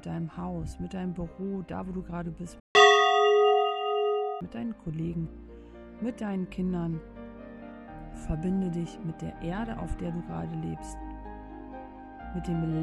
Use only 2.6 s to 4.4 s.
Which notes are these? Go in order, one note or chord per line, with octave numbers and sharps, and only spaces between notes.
G#4 F5 F#5 D#6 F7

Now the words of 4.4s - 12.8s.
mit deinen Kollegen, mit deinen Kindern. Verbinde dich mit der Erde, auf der du gerade lebst, mit dem